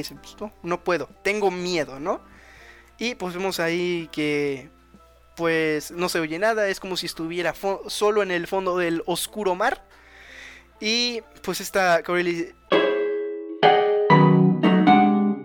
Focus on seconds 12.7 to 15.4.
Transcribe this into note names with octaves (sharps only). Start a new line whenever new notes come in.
E4 G#4 C5 C#5
G#4 D5 D#5 F#5 G5
F#2 B2 D#3 F#3 B4 B5
F#3 G#3 A3 D#4
C3 G#3 D4 F#5